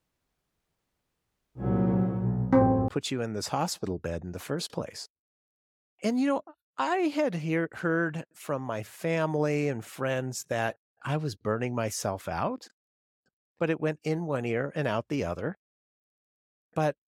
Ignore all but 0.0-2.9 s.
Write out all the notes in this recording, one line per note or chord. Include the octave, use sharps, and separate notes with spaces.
C2 A#2 F#3
B1
A1 F#2 C4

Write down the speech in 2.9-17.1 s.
put you in this hospital bed in the first place. And you know, I had hear, heard from my family and friends that I was burning myself out, but it went in one ear and out the other. But